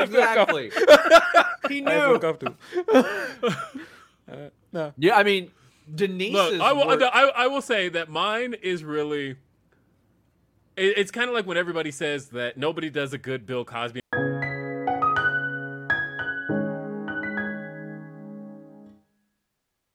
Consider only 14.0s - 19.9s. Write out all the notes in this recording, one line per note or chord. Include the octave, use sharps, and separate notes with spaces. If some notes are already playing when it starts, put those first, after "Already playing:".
C#3 B3 G#6
B6
F#5
D#6
F#6
G#6
F#6
D#3 G#3 C#4
F#6
B6
G#6